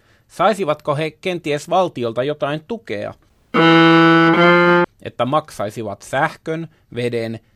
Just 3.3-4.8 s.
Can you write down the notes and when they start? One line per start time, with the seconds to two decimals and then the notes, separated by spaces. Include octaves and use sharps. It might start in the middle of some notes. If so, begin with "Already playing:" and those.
3.56 E3
4.36 F3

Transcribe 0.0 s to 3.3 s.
Saisivatko he kenties valtiolta jotain tukea,